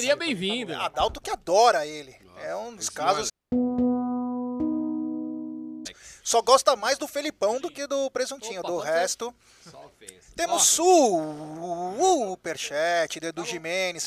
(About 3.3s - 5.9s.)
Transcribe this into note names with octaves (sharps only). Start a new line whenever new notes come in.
B3
B3
D#4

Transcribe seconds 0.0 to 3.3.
seria bem-vindo. Adalto que adora ele. é um dos esse casos.